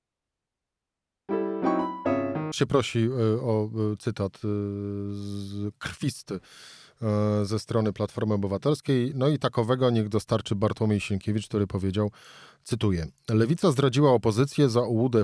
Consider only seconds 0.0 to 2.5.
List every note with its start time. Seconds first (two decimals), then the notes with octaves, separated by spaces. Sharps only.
1.29 G3 E4 A4
1.62 F#3 C4 D#4 E4 G5 C#6
1.79 B5
2.05 G#1 C#3 F4 C#5 E5 D#6
2.35 D#3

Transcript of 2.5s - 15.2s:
się prosi o cytat z krwisty ze strony Platformy Obywatelskiej. No i takowego niech dostarczy Bartłomiej Sienkiewicz, który powiedział, cytuję, Lewica zdradziła opozycję za ułudę